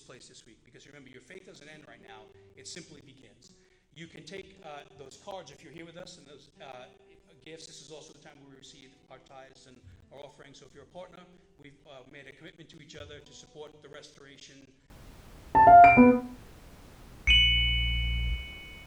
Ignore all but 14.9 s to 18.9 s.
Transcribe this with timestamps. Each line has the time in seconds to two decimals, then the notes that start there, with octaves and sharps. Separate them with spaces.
15.55 A5
15.67 F5
15.84 D7
15.97 B3
17.27 A#1 C#7 D#7 F#7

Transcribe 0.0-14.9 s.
place this week. Because remember, your faith doesn't end right now, it simply begins. You can take uh, those cards if you're here with us and those uh, gifts. This is also the time we receive our tithes and our offerings. So if you're a partner, we've uh, made a commitment to each other to support the restoration